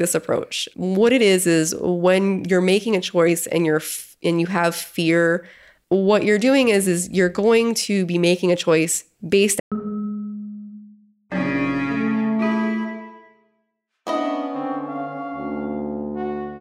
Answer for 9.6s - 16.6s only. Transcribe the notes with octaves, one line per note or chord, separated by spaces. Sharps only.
G#3
A#1 C#3 F#3 C4 C#4 D#4
A3
E4 F4 G#4
B3 C#4 D4 E4 D#5
D3 C4
F5
D2
F#4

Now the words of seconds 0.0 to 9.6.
this approach. What it is is when you're making a choice and you're f- and you have fear what you're doing is is you're going to be making a choice based